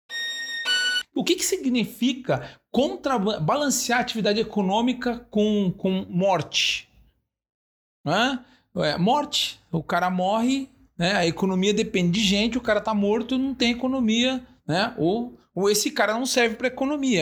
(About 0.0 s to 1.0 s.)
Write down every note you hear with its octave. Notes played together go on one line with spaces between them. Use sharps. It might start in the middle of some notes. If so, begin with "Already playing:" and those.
A#6
F#6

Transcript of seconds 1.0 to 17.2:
O que, que significa contrabalancear a atividade econômica com, com morte? É, morte. O cara morre, né? a economia depende de gente, o cara tá morto, não tem economia, né? Ou ou esse cara não serve para economia.